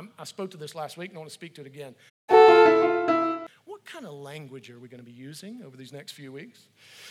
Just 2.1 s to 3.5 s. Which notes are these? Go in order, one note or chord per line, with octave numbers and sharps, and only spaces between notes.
F#4 A4
F4
E4
F4
E4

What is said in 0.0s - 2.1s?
I spoke to this last week and I want to speak to it again.